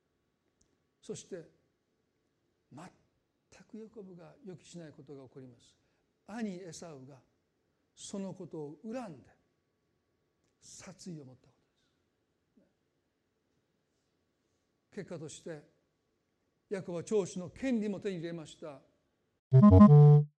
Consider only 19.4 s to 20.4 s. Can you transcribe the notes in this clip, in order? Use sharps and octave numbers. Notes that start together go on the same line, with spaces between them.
C3
G#3
F#2
G#3
D3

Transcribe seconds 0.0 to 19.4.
そして全くヤコブが予期しないことが起こります。兄エサウがそのことを恨んで殺意を持ったことです。結果としてヤコは長子の権利も手に入れました。